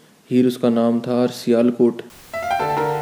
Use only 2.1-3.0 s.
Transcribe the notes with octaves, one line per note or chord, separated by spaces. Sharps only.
E5
F5
G5
D3 A4 A5
A5
D3 A#4 A#5